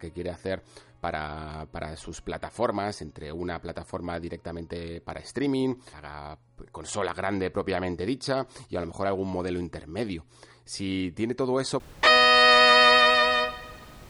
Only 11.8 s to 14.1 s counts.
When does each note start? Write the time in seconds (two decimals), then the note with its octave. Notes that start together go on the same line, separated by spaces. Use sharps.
12.03 B3 D#5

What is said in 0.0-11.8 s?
que quiere hacer para, sus plataformas, entre una plataforma directamente para streaming, haga consola grande propiamente dicha y a lo mejor algún modelo intermedio. Si tiene todo eso,